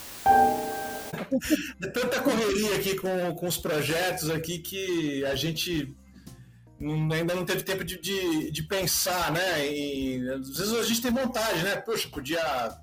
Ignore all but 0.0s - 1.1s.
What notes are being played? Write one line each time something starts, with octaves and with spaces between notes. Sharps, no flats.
G5